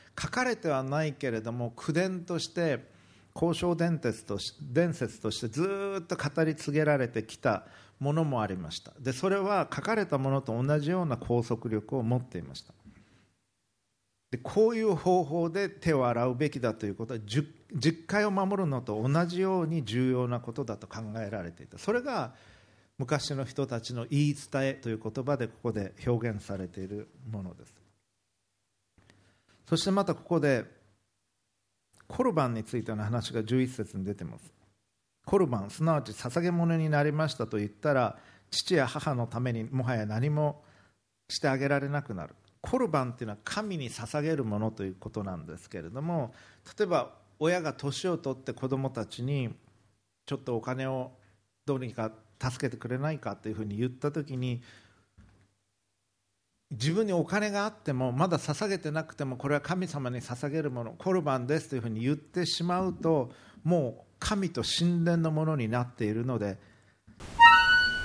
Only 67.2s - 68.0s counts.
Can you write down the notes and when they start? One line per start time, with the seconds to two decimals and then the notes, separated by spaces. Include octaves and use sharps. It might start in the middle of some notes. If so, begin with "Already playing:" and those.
67.40 A#5
67.46 E6
67.52 F#6